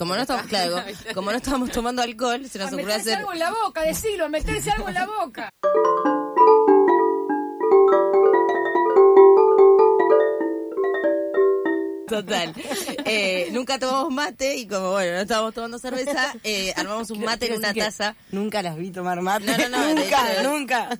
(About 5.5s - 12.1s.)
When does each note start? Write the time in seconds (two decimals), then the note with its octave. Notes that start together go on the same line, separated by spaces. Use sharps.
5.63 D5 D6
5.75 F4 A4
5.84 C5 C6
5.97 D6
6.05 D4 C5 C6
6.36 F4 A4 B5
6.47 A4 A5
6.67 D4 G4 G5
6.88 F4 F5
6.98 F4 A4
7.30 D4
7.60 F4 A4
7.71 G4 G5
7.88 E6
7.92 F4 D5 D6
8.14 G4 G5
8.23 A4 C5
8.33 F4 F5
8.49 F5
8.54 F4 E5
8.65 E5
8.75 F4 F5
8.86 A4 C5
8.96 G4 G5
9.17 F4 G4 G5
9.37 A4 A5
9.48 A4 C5
9.58 G4 G5
9.79 F4 A4 A5
9.99 F4 F5
10.10 A4 C5 D5
10.20 E5
10.41 E4
10.72 B4
10.77 G4
10.84 F5
10.94 E5
11.04 E4 D5
11.34 G4 B4 E5
11.65 E4 E5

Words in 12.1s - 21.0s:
Total. Eh, nunca tomamos mate y como bueno, no estábamos tomando cerveza, eh, armamos un mate en una taza. Nunca las vi tomar mate. No, no, no, nunca, hecho, nunca.